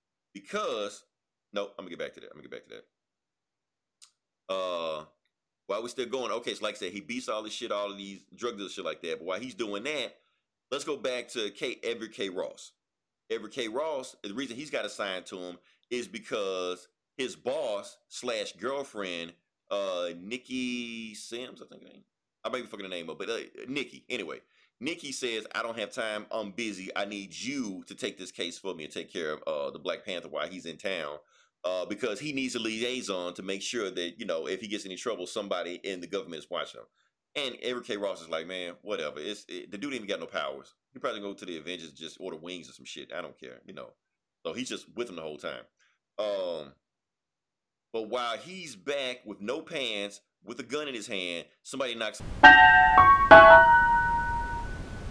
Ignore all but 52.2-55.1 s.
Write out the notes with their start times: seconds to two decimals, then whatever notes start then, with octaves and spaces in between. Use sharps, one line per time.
52.43 F#5 A5 G6 A#6 F7
52.98 C#6
53.31 E5 G#5 A5 C#6 F#6
53.50 A#5